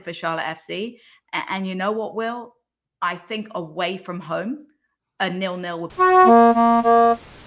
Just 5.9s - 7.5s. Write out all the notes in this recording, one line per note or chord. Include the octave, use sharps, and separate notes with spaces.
F#4
A#3
A#3
A#3